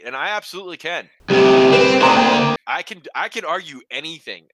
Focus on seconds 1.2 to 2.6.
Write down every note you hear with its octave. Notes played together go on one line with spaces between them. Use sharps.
D2 C3 G3
C4 B4
D2 D3 C4 A#5 C6
A#3 G5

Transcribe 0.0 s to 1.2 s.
And I absolutely can.